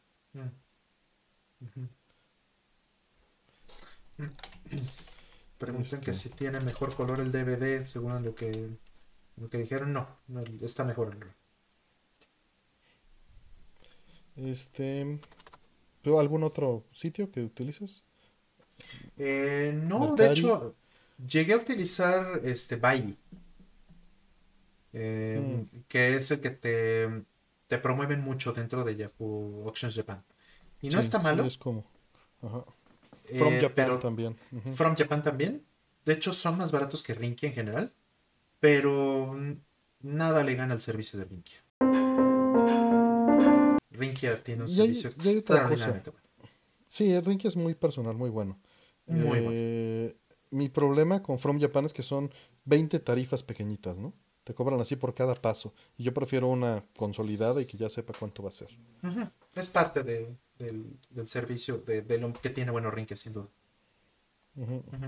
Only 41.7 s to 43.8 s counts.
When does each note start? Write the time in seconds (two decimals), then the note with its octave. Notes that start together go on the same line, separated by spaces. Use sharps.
41.81 C4
42.18 C4
42.54 A#3
42.91 A#3
43.28 D4
43.38 C4
43.46 D4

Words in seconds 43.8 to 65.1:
Rinkia tiene un servicio extraordinariamente bueno. Sí, Rinkia es muy personal, muy bueno. Muy bueno. Eh, mi problema con From Japan es que son 20 tarifas pequeñitas, ¿no? Te cobran así por cada paso. Y yo prefiero una consolidada y que ya sepa cuánto va a ser. Es parte del, servicio, de, lo que tiene bueno Rinkia, sin duda.